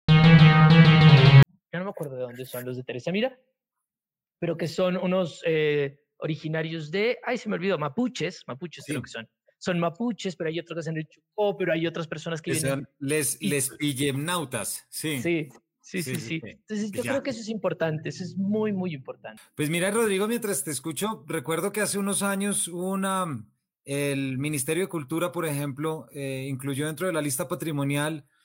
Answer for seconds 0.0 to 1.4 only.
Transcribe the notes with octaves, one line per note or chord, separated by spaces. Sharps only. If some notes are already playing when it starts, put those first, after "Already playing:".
D#3
E3
D#3
E3
D#3
D#3
C#3
C3
C#3